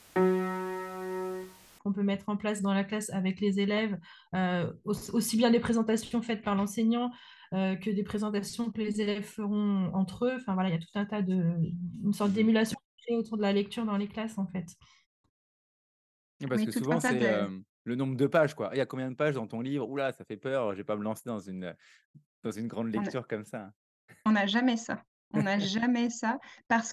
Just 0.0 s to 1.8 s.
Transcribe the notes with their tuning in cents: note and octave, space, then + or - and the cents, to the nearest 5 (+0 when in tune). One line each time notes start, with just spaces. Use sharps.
F#3 +5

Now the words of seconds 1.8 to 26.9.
qu'on peut mettre en place dans la classe avec les élèves, euh, aussi, aussi bien des présentations faites par l'enseignant euh, que des présentations que les élèves feront entre eux. Enfin voilà, il y a tout un tas de, une sorte d'émulation créée autour de la lecture dans les classes en fait. Parce Oui, que souvent, c'est de- euh, le nombre de pages, quoi. Il y a combien de pages dans ton livre? Oula, ça fait peur, je vais pas me lancer dans une, dans une grande a- lecture comme ça. On n'a jamais ça. On n'a jamais ça parce